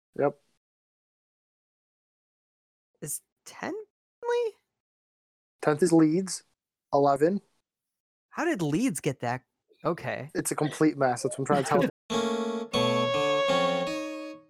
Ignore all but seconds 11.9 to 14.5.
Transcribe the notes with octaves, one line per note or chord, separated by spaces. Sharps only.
A3 A#3 C#4
B2 A3 C#5 C#6
D3
F2 F#3 C#4
D#4